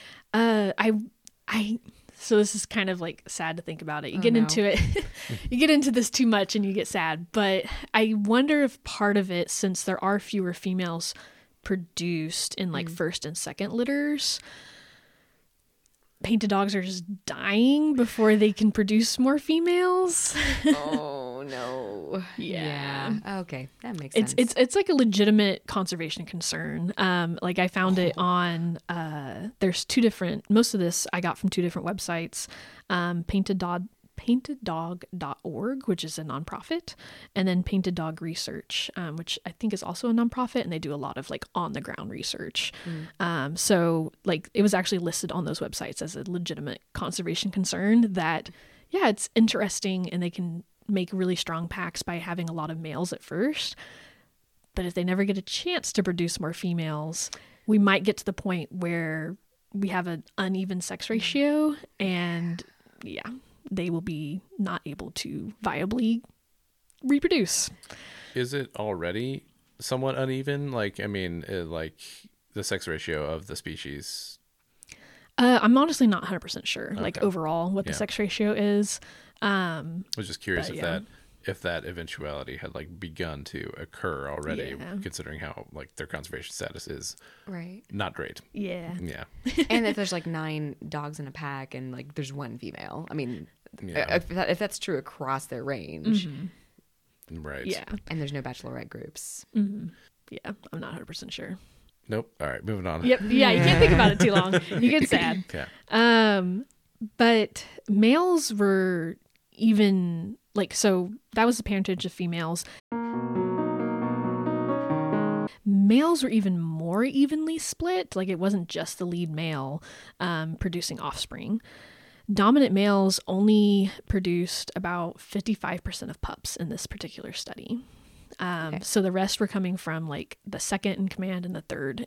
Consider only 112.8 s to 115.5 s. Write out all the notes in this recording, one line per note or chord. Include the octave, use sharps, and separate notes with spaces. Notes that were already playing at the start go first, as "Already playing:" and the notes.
A#3
B2
F#3
D#4
A#3
B2
F#3
D#4
C#4
D#3
G#3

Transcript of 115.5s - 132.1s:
Males were even more evenly split. Like it wasn't just the lead male um, producing offspring. Dominant males only produced about 55% of pups in this particular study. Um, So the rest were coming from like the second in command and the third